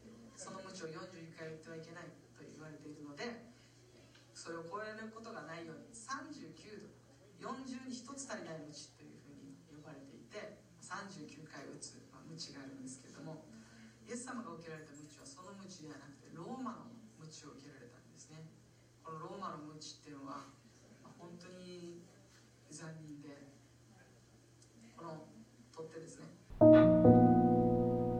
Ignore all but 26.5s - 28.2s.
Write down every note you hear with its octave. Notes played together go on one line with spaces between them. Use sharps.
A#2 D#4 D#5
F3
A#2 B3 B4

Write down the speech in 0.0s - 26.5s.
その無知を41回言ってはいけない と言われているので それを超えることがないように39度 40に1つ足りない無知というふうに呼ばれていて39回打つ、まあ、無知があるんですけれども イエス様が受けられた無知はその無知ではなくてローマの無知を受けられたんですね。このローマの無知っていうのは、まあ、本当に残忍でこの取っ手ですね。